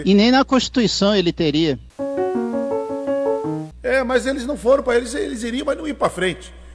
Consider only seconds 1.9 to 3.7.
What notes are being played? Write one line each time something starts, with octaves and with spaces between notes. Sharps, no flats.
C#4
F#4
A#3
C#4
A4
C#4
C#4
A4
D#3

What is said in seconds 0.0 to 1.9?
E nem na Constituição ele teria.